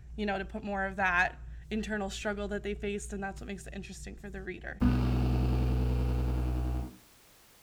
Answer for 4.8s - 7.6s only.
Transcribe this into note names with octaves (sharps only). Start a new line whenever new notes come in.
B1 G3 B3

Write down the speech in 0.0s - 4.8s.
you know, to put more of that internal struggle that they faced, and that's what makes it interesting for the reader.